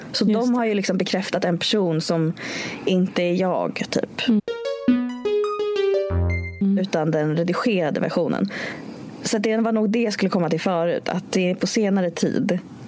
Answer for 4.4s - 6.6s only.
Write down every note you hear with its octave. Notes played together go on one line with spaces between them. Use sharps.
A#4
C#5
B3
B5
G#4
D#6
G#4
G4
D5
F2
C7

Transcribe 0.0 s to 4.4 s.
Så Just de har ju liksom bekräftat en person som inte är jag, typ.